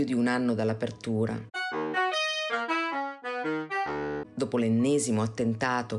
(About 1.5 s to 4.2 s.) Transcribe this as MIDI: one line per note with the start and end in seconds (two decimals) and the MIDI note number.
1.54 1.68 78
1.72 1.89 39
1.93 2.08 66
2.11 2.46 75
2.49 2.61 58
2.68 2.90 64
2.91 3.14 61
3.23 3.42 59
3.44 3.62 51
3.70 3.85 67
3.86 4.21 38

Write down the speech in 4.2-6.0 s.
dopo l'ennesimo attentato